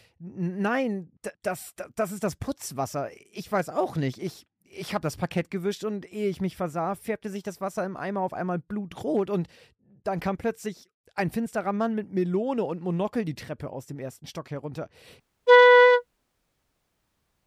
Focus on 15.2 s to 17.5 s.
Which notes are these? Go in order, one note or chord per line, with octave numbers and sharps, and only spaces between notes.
B4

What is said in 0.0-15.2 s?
nein, das, das, ist das Putzwasser. Ich weiß auch nicht. Ich, ich habe das Parkett gewischt und ehe ich mich versah, färbte sich das Wasser im Eimer auf einmal blutrot und dann kam plötzlich ein finsterer Mann mit Melone und Monokel die Treppe aus dem ersten Stock herunter.